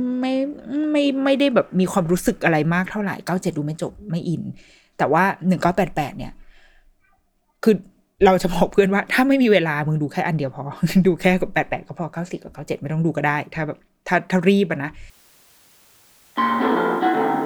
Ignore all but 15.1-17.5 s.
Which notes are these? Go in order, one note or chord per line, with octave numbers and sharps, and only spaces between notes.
A#2 C#3 C6
B3 C4 E4 G#4 A4
A2 F3 F4
E4 F#5
C3 D#3 A3